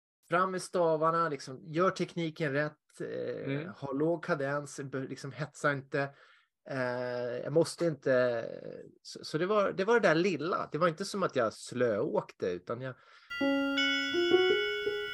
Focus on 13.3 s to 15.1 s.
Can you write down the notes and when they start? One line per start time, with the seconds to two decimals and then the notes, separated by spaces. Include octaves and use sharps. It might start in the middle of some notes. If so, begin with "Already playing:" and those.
Already playing: F6 B6 F7
13.41 C#4
13.77 F#6 C#7 F#7
14.13 F4
14.31 F#4
14.50 G#4
14.86 G#4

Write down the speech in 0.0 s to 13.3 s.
fram med stavarna, liksom, gör tekniken rätt, eh, Mm. ha låg kadens, liksom hetsa inte. Eh, jag måste inte, så, så det, var, det var det där lilla. Det var inte som att jag slöåkte utan jag,